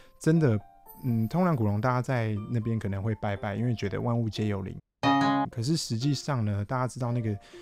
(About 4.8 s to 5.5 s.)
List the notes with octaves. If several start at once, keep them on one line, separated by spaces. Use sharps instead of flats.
C#3 D#5
G#3